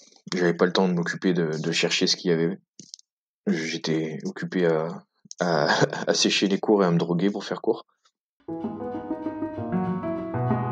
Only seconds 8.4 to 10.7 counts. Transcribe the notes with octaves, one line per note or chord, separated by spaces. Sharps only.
E3
G#3
B3
D#4
D#4
D#4
D#4
A#2
F#3
F#3
E4
E4
B2
G#3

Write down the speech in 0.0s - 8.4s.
j'avais pas le temps de m'occuper de, de chercher ce qu'il y avait. J'étais occupé à, à, à sécher les cours et à me droguer pour faire cours